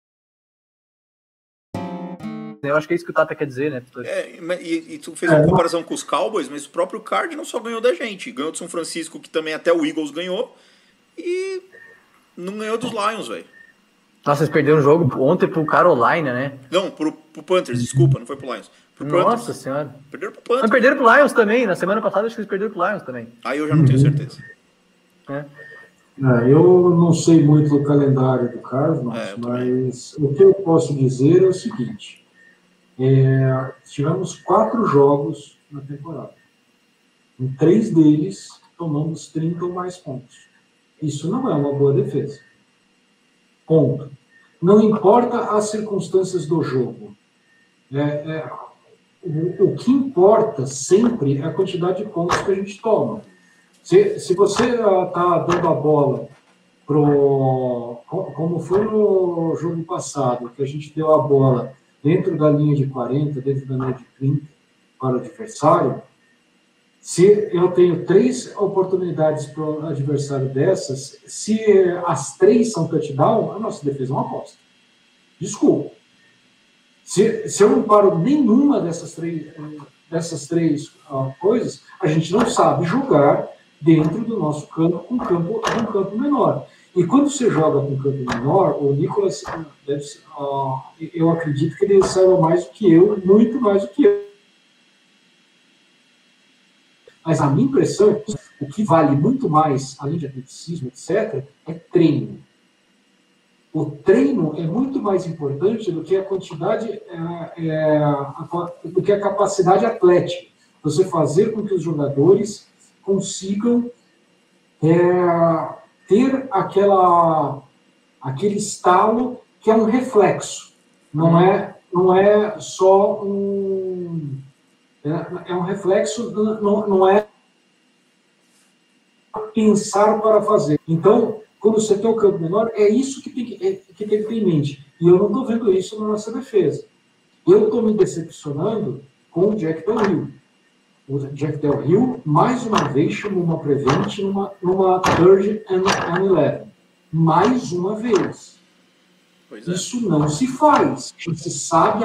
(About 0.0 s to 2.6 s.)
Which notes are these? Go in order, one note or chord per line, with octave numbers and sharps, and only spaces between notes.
F3 F#3 C4 C#4 E4 G4
D#3 A3